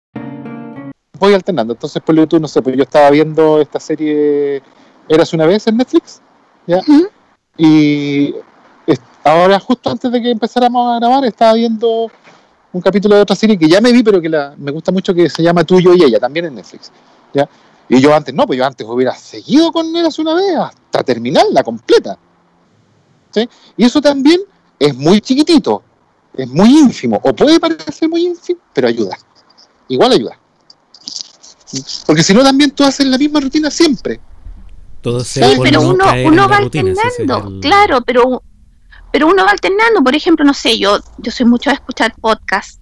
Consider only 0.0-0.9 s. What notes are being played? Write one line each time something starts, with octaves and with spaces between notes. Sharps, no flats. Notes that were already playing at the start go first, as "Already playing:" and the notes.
C#3 A#3 D4
E3 A#3 D4
C#3 C#4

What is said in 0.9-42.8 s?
voy alternando. Entonces, por YouTube, no sé, pues yo estaba viendo esta serie Eras una vez en Netflix, ¿ya? Y ahora, justo antes de que empezáramos a grabar, estaba viendo un capítulo de otra serie que ya me vi, pero que la, me gusta mucho, que se llama Tuyo y Ella, también en Netflix, ¿ya? Y yo antes, no, pues yo antes hubiera seguido con Eras una vez hasta terminarla completa. ¿sí? Y eso también es muy chiquitito, es muy ínfimo, o puede parecer muy ínfimo, pero ayuda. Igual ayuda. Porque si no, también tú haces la misma rutina siempre. Todo Sí, pero no uno, uno va rutina, alternando, el- claro, pero pero uno va alternando, por ejemplo, no sé, yo yo soy mucho de escuchar podcasts